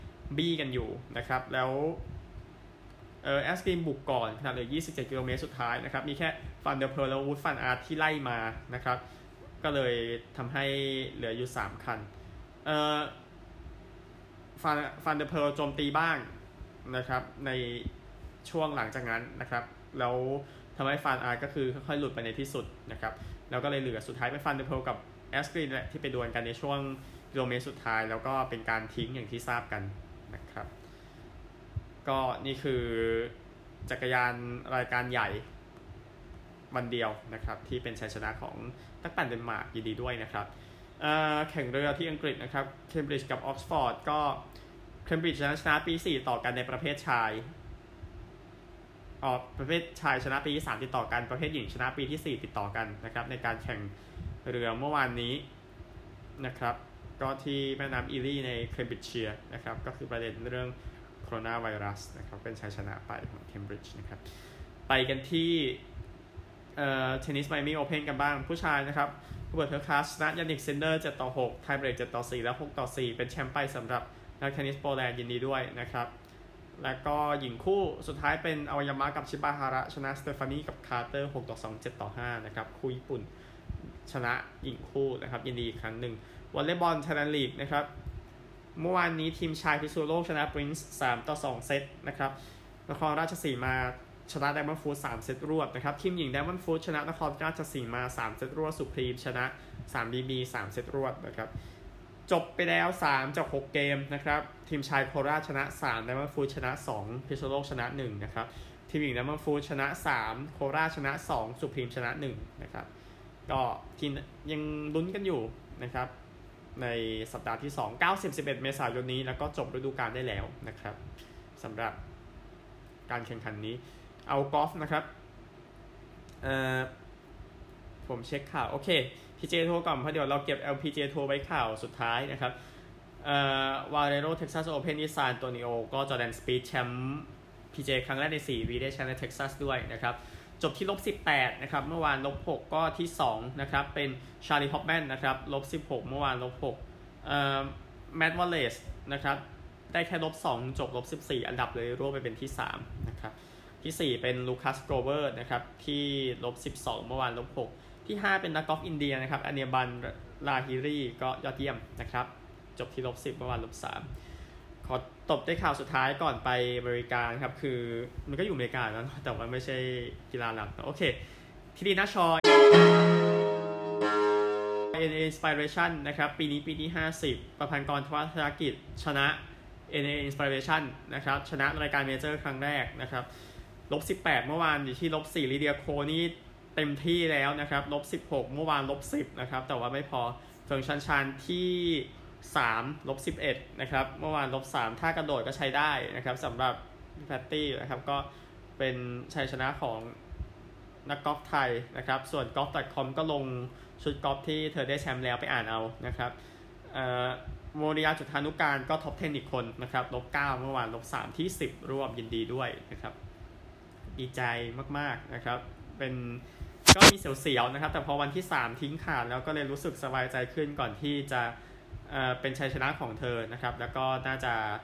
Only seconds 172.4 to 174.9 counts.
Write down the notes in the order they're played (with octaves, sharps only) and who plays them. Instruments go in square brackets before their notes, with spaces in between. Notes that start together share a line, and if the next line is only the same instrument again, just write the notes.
[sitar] C#4 E4 G#4
G#2 E3 D#5
G#2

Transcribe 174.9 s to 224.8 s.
NA Inspiration นะครับ ปีนี้ปีที่ 50 ประพันธ์กรทวัฒกิจ ชนะ ANA Inspiration นะครับ ชนะรายการเมเจอร์ครั้งแรกนะครับ ลบ18 เมื่อวานอยู่ที่ลบ4ลีเดียโคนี่ เต็มที่แล้วนะครับลบ16 เมื่อวานลบ10นะครับ แต่ว่าไม่พอ เฟิงซานซานที่ 3ลบ11นะครับ เมื่อวานลบ3ถ้ากระโดดก็ใช้ได้นะครับสำหรับ แพตตี้นะครับก็เป็นชัยชนะของ นักกอล์ฟไทยนะครับ ส่วน golf.com ก็ลง ชุดกอล์ฟที่เธอได้แชมป์แล้วไปอ่านเอานะครับ โมรียาจุฑานุกาลก็ top 10 อีกคนนะครับลบ9เมื่อวานลบ3ที่ 10 ร่วมยินดีด้วยนะครับ ดีใจมากๆนะครับเป็น ก็มีเสียวๆนะครับ แต่พอวันที่ 3 ทิ้งขาดแล้วก็เลยรู้สึกสบายใจขึ้นก่อนที่จะ เป็นชัยชนะของเธอนะครับ แล้วก็น่าจะ